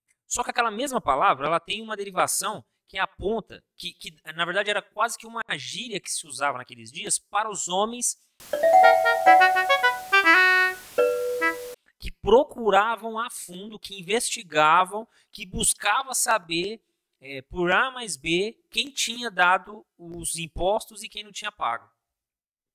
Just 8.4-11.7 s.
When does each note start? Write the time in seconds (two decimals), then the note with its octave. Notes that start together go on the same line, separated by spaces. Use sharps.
8.53 D5
8.63 E5
8.73 F#5
8.83 A#4 E5 G5
9.05 A#4
9.26 E4 D5 F#5
9.41 F#4
9.56 F#4
9.70 C#5
9.83 B4
10.13 G4
10.25 E4
10.35 F#4
10.98 B4 D5
11.42 E4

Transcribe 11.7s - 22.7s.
que procuravam a fundo, que investigavam, que buscavam saber é, por A mais B quem tinha dado os impostos e quem não tinha pago.